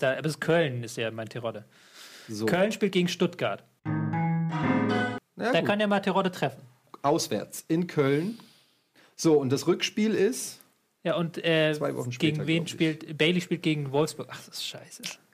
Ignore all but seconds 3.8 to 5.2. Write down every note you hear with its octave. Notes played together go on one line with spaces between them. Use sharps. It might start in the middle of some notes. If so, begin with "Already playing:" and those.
A2 D#3
E3 G#5
G#2 D3
A2 G3 B3 C4 G4 C5
A#3 G#4 B4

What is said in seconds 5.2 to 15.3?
Ja, da gut. kann ja mal Terodde treffen. auswärts in Köln. So, und das Rückspiel ist Ja, und äh, Zwei Wochen später, gegen wen spielt. Bailey spielt gegen Wolfsburg. Ach, das ist scheiße.